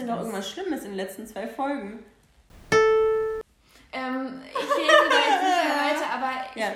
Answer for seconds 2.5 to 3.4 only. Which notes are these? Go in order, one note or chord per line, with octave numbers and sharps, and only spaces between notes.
A4